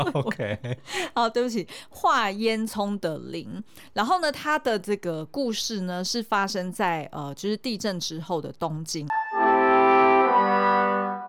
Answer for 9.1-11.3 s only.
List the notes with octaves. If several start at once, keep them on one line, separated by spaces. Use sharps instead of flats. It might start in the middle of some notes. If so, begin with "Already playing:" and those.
Already playing: A5
A3 C4 E4 G4
G3 B3 F#4 B5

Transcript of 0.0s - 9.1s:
OK，好，对不起，画烟囱的灵。然后呢，它的这个故事呢，是发生在呃，就是地震之后的东京。